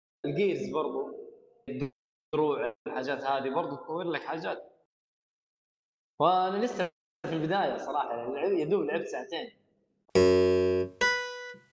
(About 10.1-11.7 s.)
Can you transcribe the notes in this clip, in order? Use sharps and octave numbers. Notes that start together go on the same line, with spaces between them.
F#2
B4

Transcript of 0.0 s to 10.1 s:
ال gears برضو الدروع الحاجات هذه برضو تطور لك حاجات. وأنا لسه في البداية صراحة اللعب- يا دوب لعبت ساعتين.